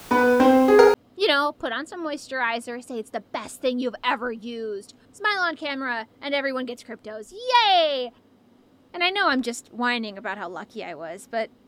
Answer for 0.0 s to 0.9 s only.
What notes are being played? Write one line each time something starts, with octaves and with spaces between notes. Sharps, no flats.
B3 B4
C4 C5
G#4
A#4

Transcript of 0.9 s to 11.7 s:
You know, put on some moisturizer, say it's the best thing you've ever used, smile on camera, and everyone gets cryptos. Yay! And I know I'm just whining about how lucky I was, but,